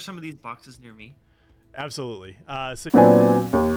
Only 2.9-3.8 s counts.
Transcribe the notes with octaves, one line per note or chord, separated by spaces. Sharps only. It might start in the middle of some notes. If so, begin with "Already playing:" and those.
A#2 F#3 B3 C4 D4 G#5
D#2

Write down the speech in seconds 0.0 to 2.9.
some of these boxes near me? Absolutely. Uh, so